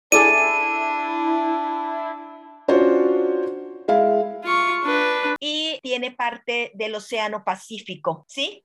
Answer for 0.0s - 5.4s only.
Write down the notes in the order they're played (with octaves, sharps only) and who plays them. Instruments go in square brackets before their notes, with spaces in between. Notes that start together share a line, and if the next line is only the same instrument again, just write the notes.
[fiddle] D4 [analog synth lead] E4 [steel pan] G#4 A4 D5 [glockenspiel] D#7
[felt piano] C#4 D4 F4 F#4 C5 C#5
G#3 E4 F5
[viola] F4 C#6
D4 B4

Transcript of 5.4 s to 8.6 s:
Y tiene parte del Océano Pacífico, ¿sí?